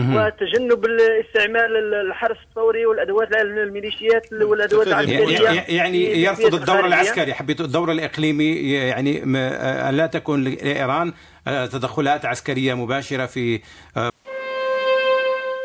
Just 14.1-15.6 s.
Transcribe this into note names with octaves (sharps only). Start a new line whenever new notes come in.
C5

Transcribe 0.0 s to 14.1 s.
وتجنب استعمال الحرس الثوري والأدوات الميليشيات والأدوات العسكرية يعني يرفض الدور العسكري حبيت الدور الإقليمي. يعني ان لا تكون لإيران آه، تدخلات عسكرية مباشرة في آه،